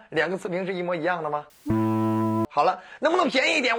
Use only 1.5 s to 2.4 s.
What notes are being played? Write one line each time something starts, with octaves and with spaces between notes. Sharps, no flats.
D4
A2 A3 E4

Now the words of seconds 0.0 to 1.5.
两个瓷瓶是一模一样的吗？